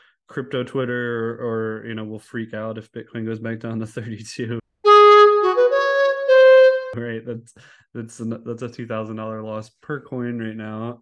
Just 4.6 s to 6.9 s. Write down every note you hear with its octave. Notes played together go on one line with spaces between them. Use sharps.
G#4
F#4
B4
C#5
C5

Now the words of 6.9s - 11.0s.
Right? That's that's that's a two thousand dollar loss per coin right now.